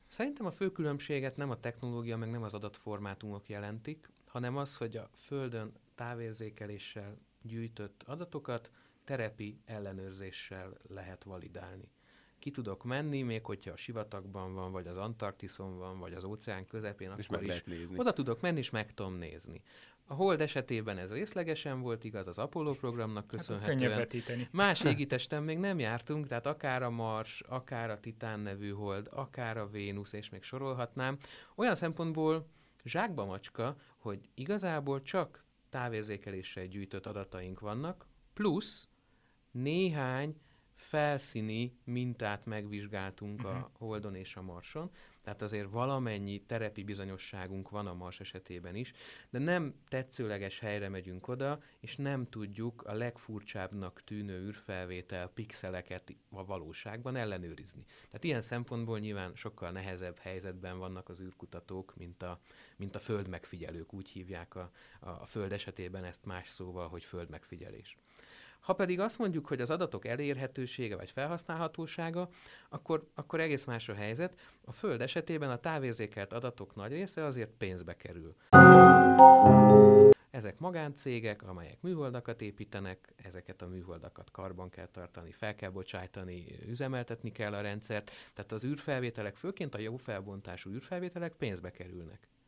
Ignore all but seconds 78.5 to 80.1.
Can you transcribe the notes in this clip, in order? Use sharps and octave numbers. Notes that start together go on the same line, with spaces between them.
C#3 F#3 C4 F#5 D#6 F#6
C4
C5 G5 A#5
G#2 C3
G#4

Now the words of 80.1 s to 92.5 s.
Ezek magáncégek, amelyek műholdakat építenek, ezeket a műholdakat karban kell tartani, fel kell bocsájtani, üzemeltetni kell a rendszert, tehát az űrfelvételek, főként a jó felbontású űrfelvételek pénzbe kerülnek